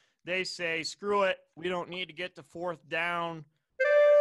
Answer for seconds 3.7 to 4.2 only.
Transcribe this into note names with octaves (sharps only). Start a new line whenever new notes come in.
C5
D5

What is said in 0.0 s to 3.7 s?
They say, screw it. We don't need to get to fourth down.